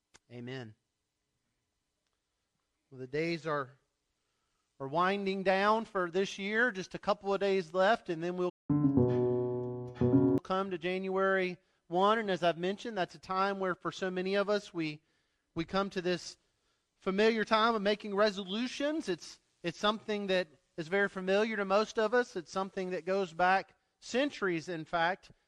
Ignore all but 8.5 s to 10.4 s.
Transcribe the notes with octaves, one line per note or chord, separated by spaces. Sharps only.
D3
C#3
B2
B2
C#3